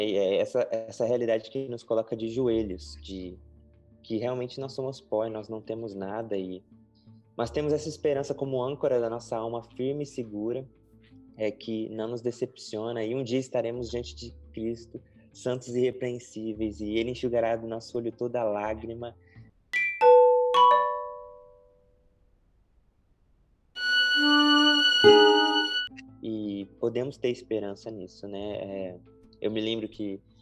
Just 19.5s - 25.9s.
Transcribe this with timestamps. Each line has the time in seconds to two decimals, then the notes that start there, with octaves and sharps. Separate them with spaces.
19.73 B6 D7
20.01 B4 A5
20.54 B5 C#6
20.71 D5
23.79 F#6
24.15 D4
25.04 D4 D#4 G4 G#4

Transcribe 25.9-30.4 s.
e podemos ter esperança nisso, né? É, eu me lembro que